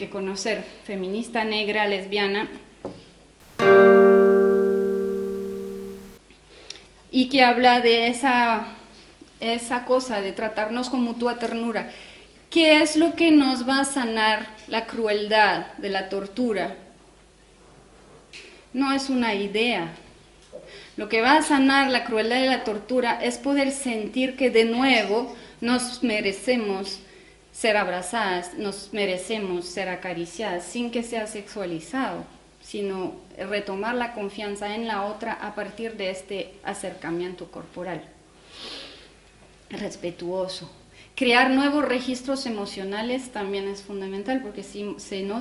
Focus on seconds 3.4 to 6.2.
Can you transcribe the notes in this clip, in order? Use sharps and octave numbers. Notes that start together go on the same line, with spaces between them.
G3 A#3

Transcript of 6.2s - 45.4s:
y que habla de esa, esa cosa de tratarnos con mutua ternura. ¿Qué es lo que nos va a sanar la crueldad de la tortura? No es una idea. Lo que va a sanar la crueldad y la tortura es poder sentir que de nuevo nos merecemos ser abrazadas, nos merecemos ser acariciadas sin que sea sexualizado sino retomar la confianza en la otra a partir de este acercamiento corporal respetuoso. Crear nuevos registros emocionales también es fundamental porque si, no